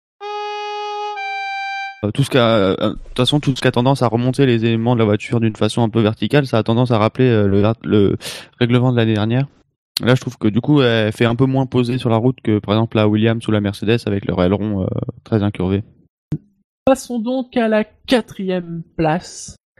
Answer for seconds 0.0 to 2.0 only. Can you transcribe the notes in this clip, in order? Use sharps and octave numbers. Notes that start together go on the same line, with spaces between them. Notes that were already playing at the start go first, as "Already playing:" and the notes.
G#4
G5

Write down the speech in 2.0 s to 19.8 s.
euh, Tout ce qui a, euh, de toute façon, tout ce qui a tendance à remonter les éléments de la voiture d'une façon un peu verticale, ça a tendance à rappeler euh, le, le règlement de l'année dernière. Là, je trouve que du coup, elle fait un peu moins posée sur la route que par exemple la Williams ou la Mercedes avec leur aileron très incurvé. Passons donc à la quatrième place